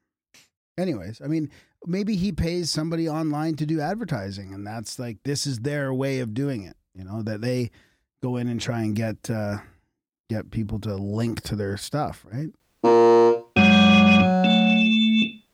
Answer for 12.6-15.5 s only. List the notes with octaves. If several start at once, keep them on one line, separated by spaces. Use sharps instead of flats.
A#2
G2 F#3 G#3
A3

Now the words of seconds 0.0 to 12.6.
Anyways. I mean, maybe he pays somebody online to do advertising, and that's like this is their way of doing it. You know that they go in and try and get uh, get people to link to their stuff, right?